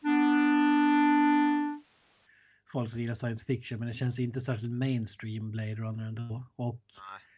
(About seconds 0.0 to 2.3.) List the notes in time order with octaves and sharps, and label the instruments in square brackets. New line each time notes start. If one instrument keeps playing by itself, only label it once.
[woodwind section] B3 D4